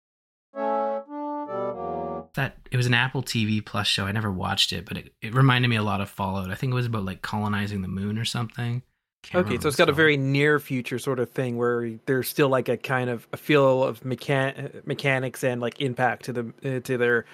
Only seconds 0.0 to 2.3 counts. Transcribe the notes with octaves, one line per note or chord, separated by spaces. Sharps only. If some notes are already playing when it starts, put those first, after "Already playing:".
A3 C#4 C#5 E5
D4
B2 G3 A4 D5
E2 F#3 A#3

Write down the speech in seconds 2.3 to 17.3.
that? It was an Apple TV Plus show. I never watched it, but it, it reminded me a lot of Fallout. I think it was about like colonizing the moon or something. Can't Okay, so it's got a very near future sort of thing where there's still like a kind of a feel of mechan- mechanics and like impact to the uh, to their